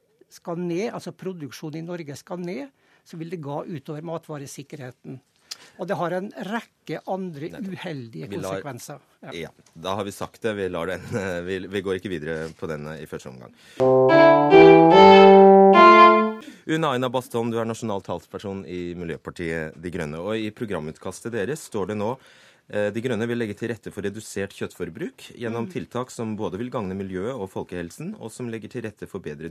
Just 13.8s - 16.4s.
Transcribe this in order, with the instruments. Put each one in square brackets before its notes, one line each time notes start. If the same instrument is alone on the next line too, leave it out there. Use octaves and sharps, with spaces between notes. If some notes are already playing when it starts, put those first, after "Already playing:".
Already playing: [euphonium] C3
[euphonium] D3 [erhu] E4
[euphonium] E3 [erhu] G4
[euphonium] G3 [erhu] A4
[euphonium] A3 [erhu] F4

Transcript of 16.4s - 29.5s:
Una Aina Bastholm, du er nasjonal talsperson i Miljøpartiet De Grønne. Og i programutkastet deres står det nå Eh, de Grønne vil legge til rette for redusert kjøttforbruk gjennom mm. tiltak som både vil gagne miljøet og folkehelsen, og som legger til rette for bedre